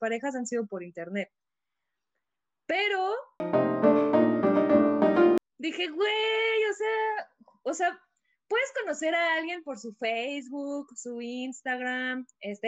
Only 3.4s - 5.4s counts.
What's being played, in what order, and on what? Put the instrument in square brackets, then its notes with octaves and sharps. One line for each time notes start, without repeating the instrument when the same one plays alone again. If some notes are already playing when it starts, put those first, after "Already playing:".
Already playing: [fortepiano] F3 D#4
C3 D#4
A3 D4
A#2 D#4
G3 D4
D#4
A2 D4
G3 D#4
F4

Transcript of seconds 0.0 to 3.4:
parejas han sido por internet. Pero